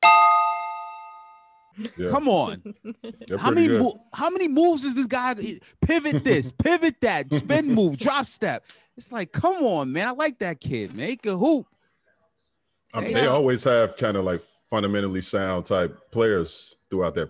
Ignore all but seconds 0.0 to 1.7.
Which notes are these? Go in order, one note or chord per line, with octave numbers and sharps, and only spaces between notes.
F5 A5 D#6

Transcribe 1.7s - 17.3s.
Yeah, Come on. How many mo- how many moves is this guy pivot this, pivot that, spin move, drop step? It's like, come on, man. I like that kid, man. He can hoop. I mean, They they always have kind of like fundamentally sound type players throughout that